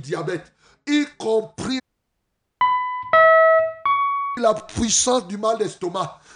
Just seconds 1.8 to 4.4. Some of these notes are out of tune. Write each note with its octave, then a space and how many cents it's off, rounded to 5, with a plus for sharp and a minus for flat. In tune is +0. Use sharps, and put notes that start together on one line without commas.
B5 +20
E5 -30
C#6 +20